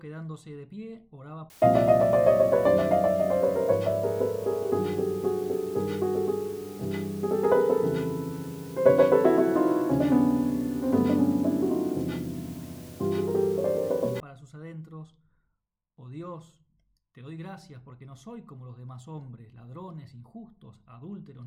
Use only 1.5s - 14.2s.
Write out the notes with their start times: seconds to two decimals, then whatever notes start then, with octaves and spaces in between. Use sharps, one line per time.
1.62 C2 A#2 F3 D#5 F5
1.75 D5 E5
1.87 D#5 F5
2.00 D5 E5
2.13 C5 D5
2.26 C#5 D#5
2.39 C#5 D#5
2.52 B4 C#5
2.65 F#2 D#3 G3 C5 D5
2.78 D5 E5
2.91 D#5 F5
3.04 D5 E5
3.20 D#5
3.30 C5 D5
3.43 B4 C#5
3.56 A#4 C5
3.69 G#2 F3 B4 C#5
3.86 D5 E5
4.03 G#4 A#4
4.20 A4 B4
4.46 G#4 A#4
4.62 G4
4.72 G2 D#3 F#3 F#4 G#4
4.98 G4 A4
5.24 F#4 G#4
5.49 G4 A4
5.75 G2 D#3 G3 G#4 A#4
6.02 F#4 G#4
6.15 G4 A4
6.27 F#4 G#4
6.79 G2 E3 G3
7.23 G#4
7.31 G4 A4
7.43 G#4 A#4
7.52 B4
7.56 G#4 A#4
7.69 A4 B4
7.82 F2 C#3 E3 G3
8.76 C5
8.86 F2 D3 F3 B4 C#5
8.98 B4 C#5
9.12 A4 B4
9.24 E4 F#4
9.38 E4 F#4
9.55 D#4 F4
9.89 D#2 C#3 F3 C#4
10.00 D4
10.11 B3 C#4
10.82 C4
10.92 G2 D3 F#3 A3 B3
11.09 D4
11.18 B3 C#4
11.44 D4 E4
11.62 F#4
11.70 D#4 F4
11.96 E2 C3 F3
13.00 G2 E3 G3 F4 G4
13.17 F#4 G#4
13.27 A#4
13.35 G4 A4
13.58 C#5
13.64 C5 D5
13.77 A#4 C5
13.90 B4 C#5
14.03 B2 G3 B4 C#5